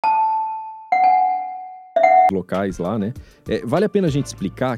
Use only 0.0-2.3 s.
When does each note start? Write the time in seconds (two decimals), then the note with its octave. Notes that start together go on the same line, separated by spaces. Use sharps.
0.04 A5
0.92 F#5
1.04 G#5
1.96 E5
2.03 F#5